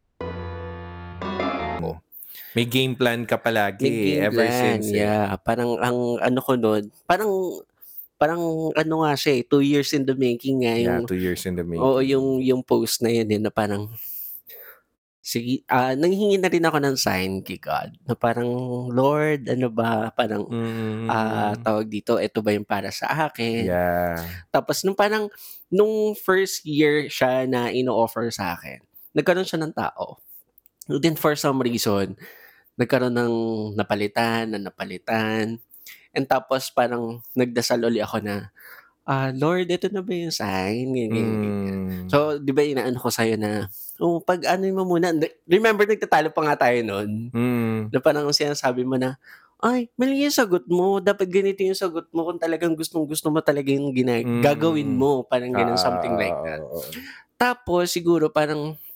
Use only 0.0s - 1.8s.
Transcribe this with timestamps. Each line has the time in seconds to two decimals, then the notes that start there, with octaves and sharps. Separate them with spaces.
0.21 F2 B4
1.22 G3 F#4
1.40 C#4 E4 D5 D#5 F5
1.59 E2 A3 A#5